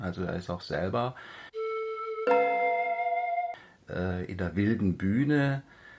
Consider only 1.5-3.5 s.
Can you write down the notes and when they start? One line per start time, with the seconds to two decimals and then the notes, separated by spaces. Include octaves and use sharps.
1.53 A4
2.27 B4 F5 A#5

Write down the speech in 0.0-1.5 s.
Also er ist auch selber